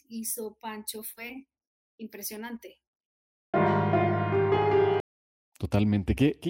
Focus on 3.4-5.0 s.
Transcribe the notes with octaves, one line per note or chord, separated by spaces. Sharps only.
G#2 D#3 G3 F4
F4
G4
G#4
G4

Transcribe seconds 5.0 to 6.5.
Totalmente, qué, qué